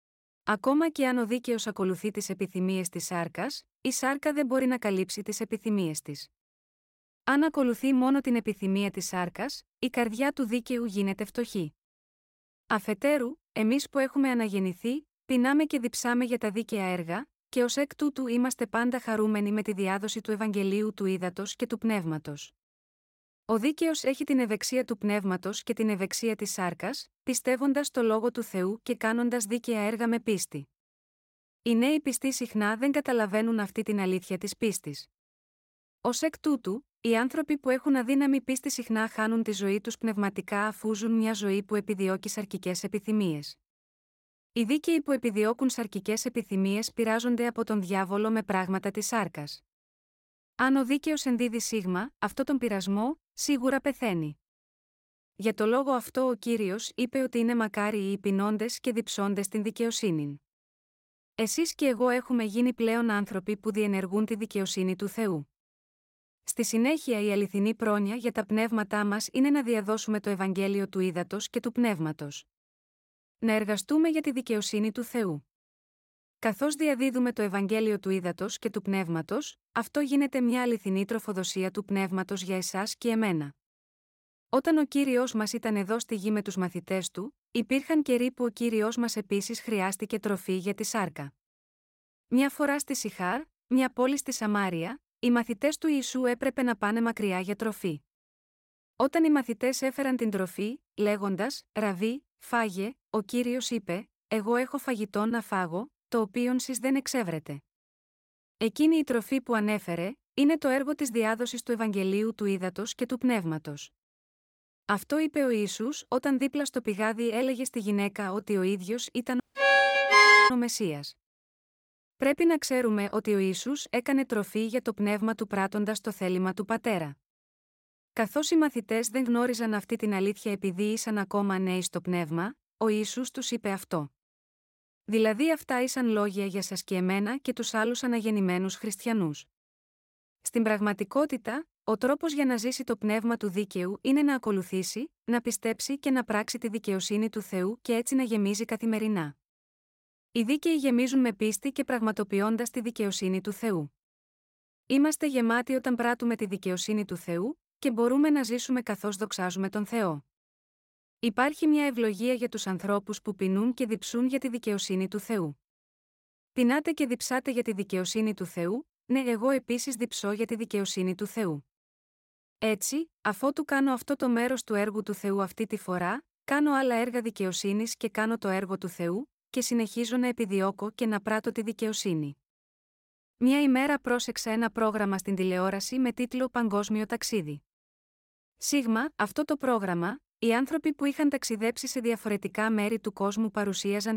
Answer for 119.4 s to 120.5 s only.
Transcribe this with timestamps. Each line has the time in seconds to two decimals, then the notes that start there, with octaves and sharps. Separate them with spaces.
119.57 C#5 G5
120.09 G#4 C6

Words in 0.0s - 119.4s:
Ακόμα και αν ο δίκαιος ακολουθεί τις επιθυμίες της σάρκας, η σάρκα δεν μπορεί να καλύψει τις επιθυμίες της. Αν ακολουθεί μόνο την επιθυμία της σάρκας, η καρδιά του δίκαιου γίνεται φτωχή. Αφετέρου, εμείς που έχουμε αναγεννηθεί, πεινάμε και διψάμε για τα δίκαια έργα, και ως εκ τούτου είμαστε πάντα χαρούμενοι με τη διάδοση του Ευαγγελίου του Ήδατος και του Πνεύματος. Ο δίκαιος έχει την ευεξία του πνεύματος και την ευεξία της σάρκας, πιστεύοντας το λόγο του Θεού και κάνοντας δίκαια έργα με πίστη. Οι νέοι πιστοί συχνά δεν καταλαβαίνουν αυτή την αλήθεια της πίστης. Ω εκ τούτου, οι άνθρωποι που έχουν αδύναμη πίστη συχνά χάνουν τη ζωή τους πνευματικά αφού ζουν μια ζωή που επιδιώκει σαρκικές επιθυμίες. Οι δίκαιοι που επιδιώκουν σαρκικές επιθυμίες πειράζονται από τον διάβολο με πράγματα της σάρκας. Αν ο δίκαιος ενδίδει σίγμα, αυτό τον πειρασμό, σίγουρα πεθαίνει. Για το λόγο αυτό ο κύριος είπε ότι είναι μακάρι οι πεινώντε και διψώντες την δικαιοσύνη. Εσείς και εγώ έχουμε γίνει πλέον άνθρωποι που διενεργούν τη δικαιοσύνη του Θεού. Στη συνέχεια η αληθινή πρόνοια για τα πνεύματά μας είναι να διαδώσουμε το Ευαγγέλιο του ύδατο και του πνεύματος. Να εργαστούμε για τη δικαιοσύνη του Θεού. Καθώς διαδίδουμε το Ευαγγέλιο του ύδατο και του πνεύματος, αυτό γίνεται μια αληθινή τροφοδοσία του πνεύματος για εσάς και εμένα. Όταν ο κύριος μας ήταν εδώ στη γη με τους μαθητές του, υπήρχαν καιροί που ο κύριος μας επίσης χρειάστηκε τροφή για τη σάρκα. Μια φορά στη Σιχάρ, μια πόλη στη Σαμάρια, οι μαθητές του Ιησού έπρεπε να πάνε μακριά για τροφή. Όταν οι μαθητές έφεραν την τροφή, λέγοντας: Ραβί, φάγε, ο κύριος είπε: Εγώ έχω φαγητό να φάγω, το οποίο σεις δεν εξεύρετε. Εκείνη η τροφή που ανέφερε, είναι το έργο της διάδοσης του Ευαγγελίου του Ήδατος και του Πνεύματος. Αυτό είπε ο Ιησούς όταν δίπλα στο πηγάδι έλεγε στη γυναίκα ότι ο ίδιος ήταν